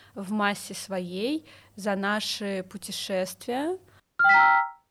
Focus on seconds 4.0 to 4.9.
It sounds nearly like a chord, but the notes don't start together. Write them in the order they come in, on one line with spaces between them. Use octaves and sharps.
F6 G5 B6 A#5 E6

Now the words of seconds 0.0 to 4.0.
в массе своей за наши путешествия